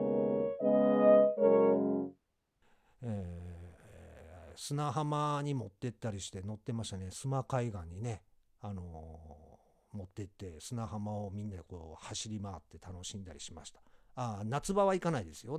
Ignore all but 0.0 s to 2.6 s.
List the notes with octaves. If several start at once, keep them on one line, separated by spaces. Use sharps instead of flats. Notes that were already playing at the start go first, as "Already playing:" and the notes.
Already playing: D#2 C#3 G#3 B3 A#4 C#5
C#3 G#3 B3 B4 D#5
F#2 C#3 G#3 A#4 C#5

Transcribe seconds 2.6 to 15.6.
えー、砂浜に持ってったりして乗ってましたね須磨海岸にね、あの持ってって砂浜をみんなでこう走り回って楽しんだりしました。あ夏場は行かないですよ。